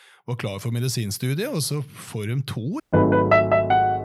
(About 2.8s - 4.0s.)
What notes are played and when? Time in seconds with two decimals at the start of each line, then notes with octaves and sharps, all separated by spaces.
2.93 G#1 G#2 F#3 A3 B4
3.12 B4
3.31 E5
3.52 E5
3.70 F#5